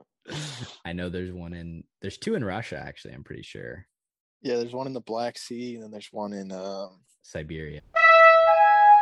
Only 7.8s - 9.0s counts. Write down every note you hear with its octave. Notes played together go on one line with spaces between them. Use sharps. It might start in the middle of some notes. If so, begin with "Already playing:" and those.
E5
G#5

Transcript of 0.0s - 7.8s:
I know there's one in. There's two in Russia. Actually, I'm pretty sure. yeah, there's one in the Black Sea, and then there's one in um Siberia.